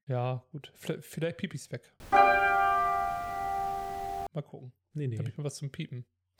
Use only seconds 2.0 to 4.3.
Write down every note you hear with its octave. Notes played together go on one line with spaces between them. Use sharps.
G4 F5 G5